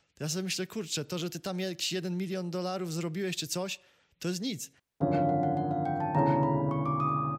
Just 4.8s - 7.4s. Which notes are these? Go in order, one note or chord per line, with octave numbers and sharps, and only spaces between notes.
G#1 F#2 D3 F3 F5
F5
F#5
F#5
F#5
F5
G5
A5
E1 D2 C#3 E3 A#5
B5
C#6
D6
D#6